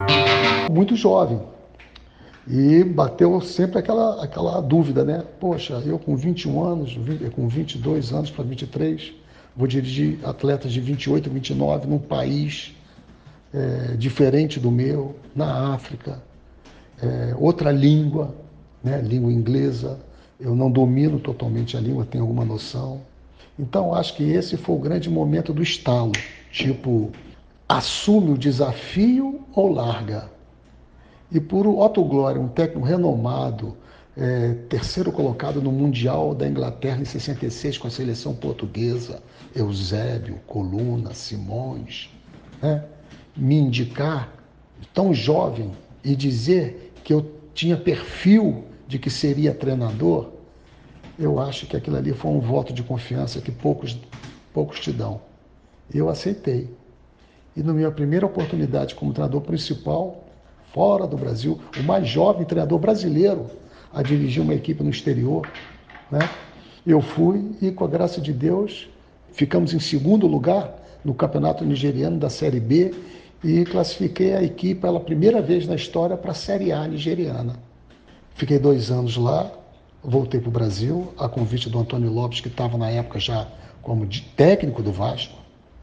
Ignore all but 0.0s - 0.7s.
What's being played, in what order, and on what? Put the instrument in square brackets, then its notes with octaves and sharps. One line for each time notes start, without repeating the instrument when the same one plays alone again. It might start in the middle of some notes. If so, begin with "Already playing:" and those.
Already playing: [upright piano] G2
[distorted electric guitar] D3
A#2
A#2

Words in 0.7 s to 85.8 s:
muito jovem. E bateu sempre aquela, aquela dúvida, né? Poxa, eu com 21 anos, com 22 anos para 23, vou dirigir atletas de 28, 29 num país é, diferente do meu, na África, é, outra língua, né? língua inglesa. Eu não domino totalmente a língua, tenho alguma noção. Então, acho que esse foi o grande momento do estalo. Tipo, assume o desafio ou larga? E por Otto Glória, um técnico renomado, é, terceiro colocado no Mundial da Inglaterra em 66 com a seleção portuguesa, Eusébio, Coluna, Simões, né? Me indicar, tão jovem, e dizer que eu tinha perfil de que seria treinador, eu acho que aquilo ali foi um voto de confiança que poucos, poucos te dão. Eu aceitei. E na minha primeira oportunidade como treinador principal, fora do Brasil, o mais jovem treinador brasileiro a dirigir uma equipe no exterior. Né? Eu fui e, com a graça de Deus, ficamos em segundo lugar no campeonato nigeriano da Série B e classifiquei a equipe pela primeira vez na história para a Série A nigeriana. Fiquei dois anos lá, voltei para o Brasil, a convite do Antônio Lopes, que estava na época já como técnico do Vasco.